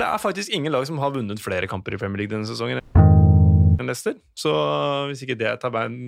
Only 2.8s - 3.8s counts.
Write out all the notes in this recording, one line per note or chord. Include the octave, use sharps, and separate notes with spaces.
F2 G#2 D#3